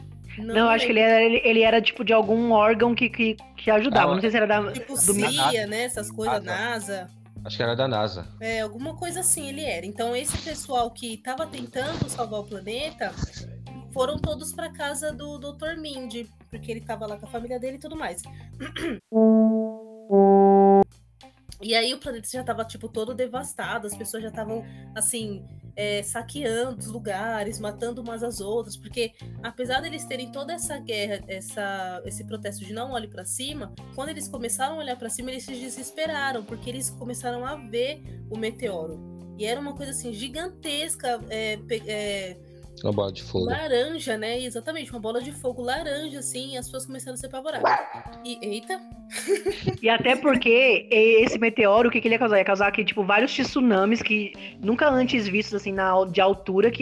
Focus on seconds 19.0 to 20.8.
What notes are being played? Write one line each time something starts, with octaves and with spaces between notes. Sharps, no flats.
A3
G3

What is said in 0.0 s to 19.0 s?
Não, acho que ele era, ele, ele era tipo de algum órgão que, que, que ajudava. Ah, não sei se era da. Tipo do- CIA, né? Essas coisas, NASA. NASA. Acho que era da NASA. É, alguma coisa assim ele era. Então, esse pessoal que estava tentando salvar o planeta foram todos para casa do Dr. Mindy, porque ele estava lá com a família dele e tudo mais.